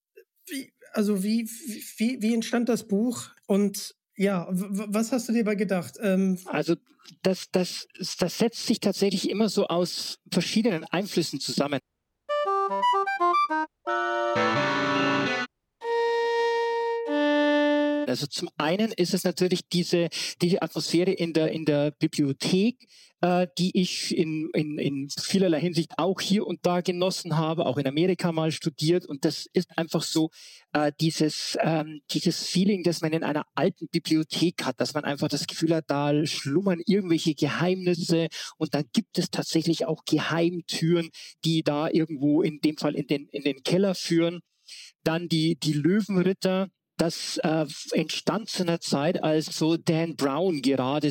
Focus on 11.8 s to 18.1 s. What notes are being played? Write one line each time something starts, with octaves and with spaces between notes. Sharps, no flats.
D5
G4
G3
B5
G4
G5
F4
D6
D#4
F4 D5 A#5 E6 F#6
A2 B4 E6 A6 C#7
C#3 G3 D4 C#6
A2 C#4 G4 F#6 E7 F7
C3 B3 A4
A#4
D4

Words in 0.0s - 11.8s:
wie, also wie, wie, wie entstand das Buch? Und ja, was hast du dir dabei gedacht? Ähm also das, das, das setzt sich tatsächlich immer so aus verschiedenen Einflüssen zusammen.